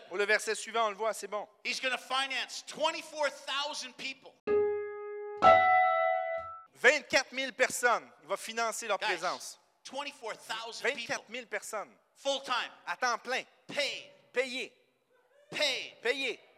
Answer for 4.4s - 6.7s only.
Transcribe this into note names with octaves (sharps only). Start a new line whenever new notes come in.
G#4
E5 F#5 E6